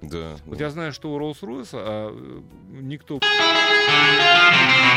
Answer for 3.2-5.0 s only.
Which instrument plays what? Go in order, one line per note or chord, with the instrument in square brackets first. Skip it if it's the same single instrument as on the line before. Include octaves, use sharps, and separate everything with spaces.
[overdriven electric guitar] G#4
E4
G#4
G#4
D3
G#4
F4
F3
C3
C4
B2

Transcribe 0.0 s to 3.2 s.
Да, вот да. я знаю, что у Rolls-Royce, а э, никто